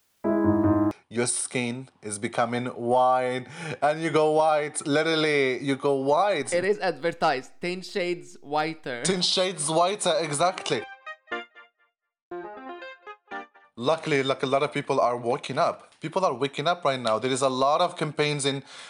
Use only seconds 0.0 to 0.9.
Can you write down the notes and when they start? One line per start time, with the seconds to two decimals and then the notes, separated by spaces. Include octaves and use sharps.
0.24 G#3 E4
0.44 G#2
0.64 G#2